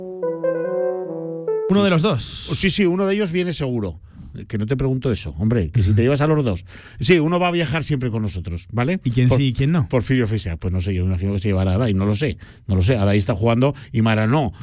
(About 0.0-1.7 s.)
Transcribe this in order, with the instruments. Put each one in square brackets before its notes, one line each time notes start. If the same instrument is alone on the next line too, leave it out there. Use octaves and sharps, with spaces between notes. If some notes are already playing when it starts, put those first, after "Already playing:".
Already playing: [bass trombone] F#3
[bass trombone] E3 [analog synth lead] B4
[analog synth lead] C5
B4
[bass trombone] F#3 [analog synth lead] C5
[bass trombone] E3
[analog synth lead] A4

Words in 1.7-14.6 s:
Uno de los dos. Sí, sí, uno de ellos viene seguro. Que no te pregunto eso, hombre, que si te llevas a los dos. Sí, uno va a viajar siempre con nosotros, ¿vale? ¿Y quién sí y quién no? Porfirio Fisac, pues no sé, yo me imagino que se llevará a Adai, no lo sé, no lo sé. Adai está jugando y Mara no.